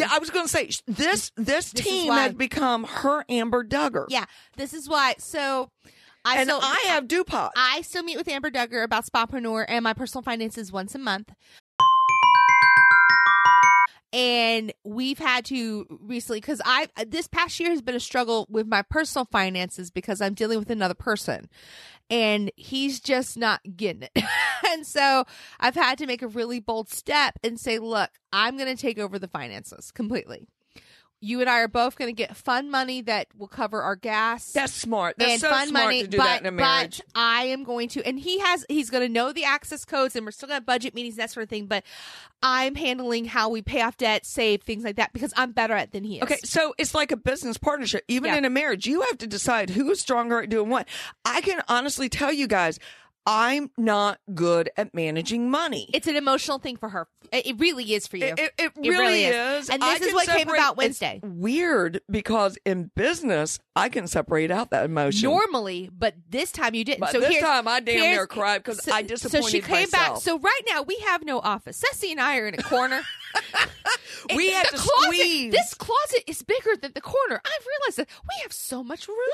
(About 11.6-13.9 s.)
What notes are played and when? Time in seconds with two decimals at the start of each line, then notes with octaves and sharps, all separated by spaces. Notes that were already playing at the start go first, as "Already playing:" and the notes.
11.80 C6
12.09 D7
12.23 B5
12.35 G6
12.49 C7
12.62 G6
12.77 G6
12.91 F6
13.10 A#6
13.26 D6
13.45 B5
13.63 C#7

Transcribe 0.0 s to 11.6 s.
Yeah, I was going to say this. This, This team has become her Amber Duggar. Yeah, this is why. So I and still I have Dupont. I still meet with Amber Duggar about Spapreneur and my personal finances once a month.